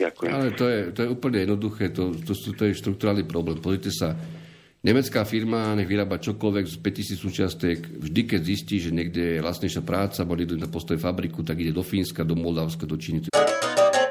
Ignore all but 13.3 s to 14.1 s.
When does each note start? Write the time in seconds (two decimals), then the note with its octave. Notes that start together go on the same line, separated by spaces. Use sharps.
13.33 D3 G#3 E4 G#4
13.47 E4 C#5
13.62 B3 D#4 F4
13.77 G3 A#3 D#4
13.93 A3 C4 C#5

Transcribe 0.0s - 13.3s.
Ďakujem. Ale to je, to je úplne jednoduché, to, to, to, to je štruktúrálny problém. Pozrite sa, nemecká firma nech vyrába čokoľvek z 5000 súčiastek, vždy keď zistí, že niekde je vlastnejšia práca, alebo niekto na postoje fabriku, tak ide do Fínska, do Moldavska, do Číny, to